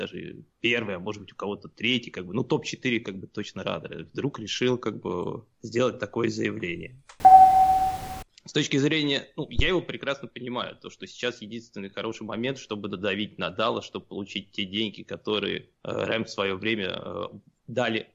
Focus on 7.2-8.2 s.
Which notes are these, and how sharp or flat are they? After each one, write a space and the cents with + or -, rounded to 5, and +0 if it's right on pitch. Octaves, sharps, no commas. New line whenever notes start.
F#5 +40